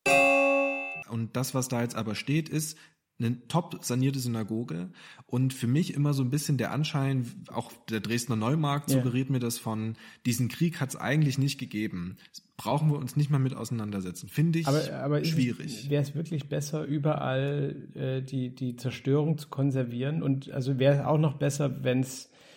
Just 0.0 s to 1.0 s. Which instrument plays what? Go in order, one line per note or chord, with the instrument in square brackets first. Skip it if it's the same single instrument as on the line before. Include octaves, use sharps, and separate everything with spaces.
[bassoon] C#4 [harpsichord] G4 F5 D#6 [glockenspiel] E7